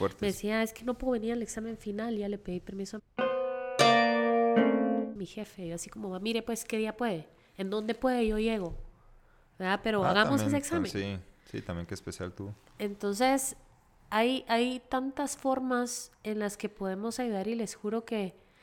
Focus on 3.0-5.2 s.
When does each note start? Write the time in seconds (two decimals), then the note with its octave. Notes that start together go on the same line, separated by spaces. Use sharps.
3.19 B3 C5
3.79 A#3 D5
4.56 A3 C4 C#4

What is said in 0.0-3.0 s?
Me decía, es que no puedo venir al examen final, ya le pedí permiso a